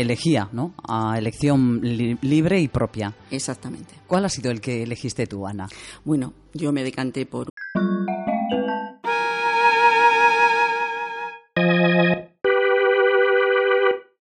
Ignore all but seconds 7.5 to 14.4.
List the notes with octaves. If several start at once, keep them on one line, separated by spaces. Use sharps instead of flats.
G6 G#6
F#3 G3 F4 C#6 F#6
E5 F#5
G#3 A3 D#5 F5 G5
G#3 C4 B4 F7 F#7
A5 G6
A#4 G#5
F3 D#5 G#5
G4 B4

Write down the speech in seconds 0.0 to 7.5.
elegía, ¿no? A elección li- libre y propia. Exactamente. ¿Cuál ha sido el que elegiste tú, Ana? Bueno, yo me decanté por